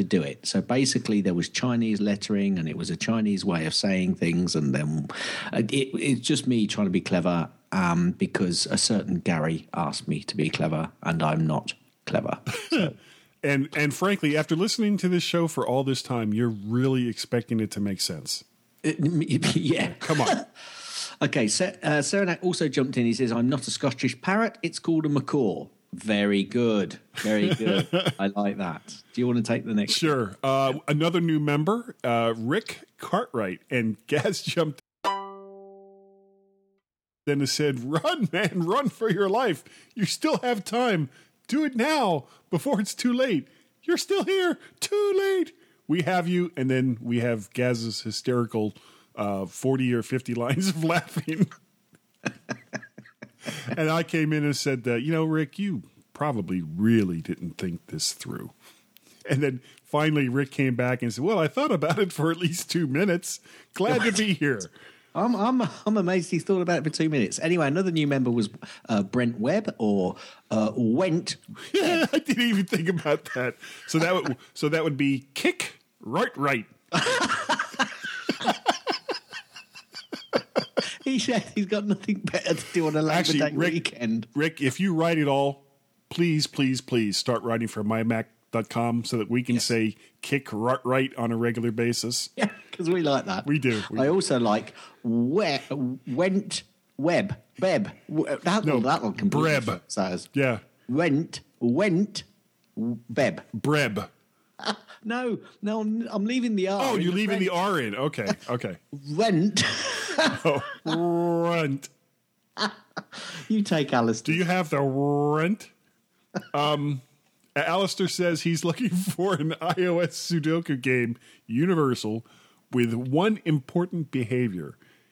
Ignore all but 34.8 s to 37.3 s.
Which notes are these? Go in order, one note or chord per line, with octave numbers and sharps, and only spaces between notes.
G3 G4 B5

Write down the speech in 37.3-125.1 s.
in and said, "Run, man, run for your life! You still have time. Do it now before it's too late. You're still here. Too late. We have you." And then we have Gaz's hysterical uh, forty or fifty lines of laughing. and I came in and said, that, "You know, Rick, you probably really didn't think this through." And then finally, Rick came back and said, "Well, I thought about it for at least two minutes. Glad to be here." I'm, I'm, I'm amazed he thought about it for two minutes. Anyway, another new member was uh, Brent Webb or uh, Went. I didn't even think about that. So that would so that would be kick right right. He said he's got nothing better to do on a Labor Actually, Day Rick, weekend. Rick, if you write it all, please, please, please start writing for mymac.com so that we can say kick right right on a regular basis. Yeah, because we like that. We do, we I do. also like we- Went Web. Beb. That, No, that'll completely Breb. Says. Yeah. Went. Went. Beb. Breb. No, no, I'm leaving the R. Oh, you're leaving the R in. Okay, okay. Went. rent. you take Alistair. Do you have the rent? Um, Alistair says he's looking for an iOS Sudoku game, Universal, with one important behavior.